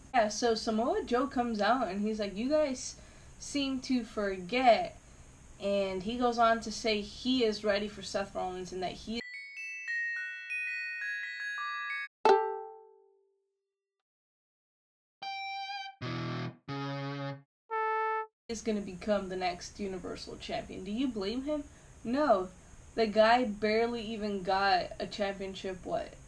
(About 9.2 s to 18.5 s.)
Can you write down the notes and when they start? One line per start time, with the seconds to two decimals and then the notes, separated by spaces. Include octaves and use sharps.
9.21 B6
9.34 C#7
9.57 E7
9.88 A#6
10.16 F#6
10.50 D#7
10.67 B6
11.01 G#6
11.23 B6
11.40 G#6
11.58 D6
11.90 C#7
12.25 G4 A4
15.23 G5
16.02 B2 E3
16.69 C#3
17.71 A4